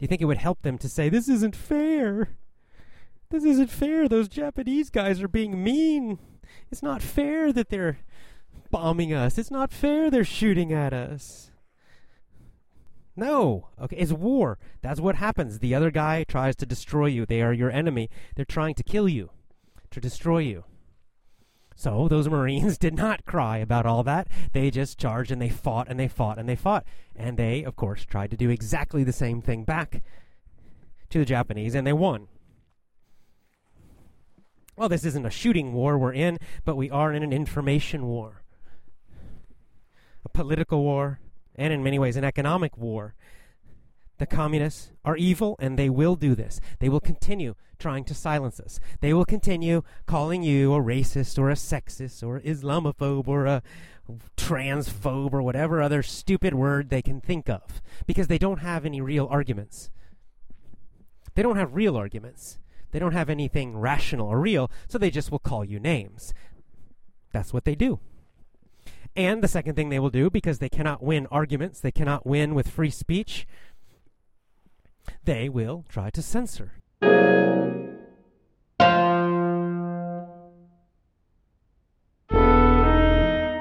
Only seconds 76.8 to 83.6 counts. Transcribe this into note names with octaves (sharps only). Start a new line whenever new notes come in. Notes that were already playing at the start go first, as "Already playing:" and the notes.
C2 F#3 A#3 G#4
F3 F4
E1 B3 A4
D#4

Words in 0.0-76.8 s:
you think it would help them to say, This isn't fair? This isn't fair. Those Japanese guys are being mean. It's not fair that they're bombing us. It's not fair they're shooting at us. No. Okay, it's war. That's what happens. The other guy tries to destroy you. They are your enemy. They're trying to kill you, to destroy you. So those Marines did not cry about all that. They just charged and they fought and they fought and they fought. And they, of course, tried to do exactly the same thing back to the Japanese and they won. Well, this isn't a shooting war we're in, but we are in an information war, a political war, and in many ways an economic war. The communists are evil and they will do this. They will continue trying to silence us. They will continue calling you a racist or a sexist or Islamophobe or a transphobe or whatever other stupid word they can think of because they don't have any real arguments. They don't have real arguments. They don't have anything rational or real, so they just will call you names. That's what they do. And the second thing they will do, because they cannot win arguments, they cannot win with free speech, they will try to censor,